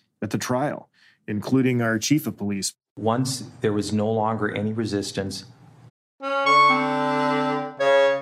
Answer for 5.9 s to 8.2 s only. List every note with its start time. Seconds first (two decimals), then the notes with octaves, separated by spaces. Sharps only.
6.22 C#4
6.46 D3 C#6
6.69 C4
7.80 C#3 C#5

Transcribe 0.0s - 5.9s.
at the trial including our chief of police once there was no longer any resistance,